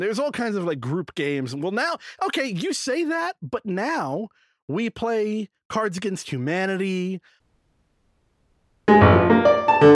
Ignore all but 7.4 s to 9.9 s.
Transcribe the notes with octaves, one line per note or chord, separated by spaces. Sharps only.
G#3
A1
F3
A#3
D5
A5
D3